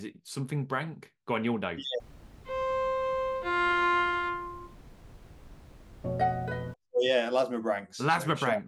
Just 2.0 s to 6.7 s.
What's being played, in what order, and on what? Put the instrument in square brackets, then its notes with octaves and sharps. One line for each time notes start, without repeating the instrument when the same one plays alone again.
[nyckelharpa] C5
F4
[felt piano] F1 B2 C#5
[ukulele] D#5 F#5
B4 D#5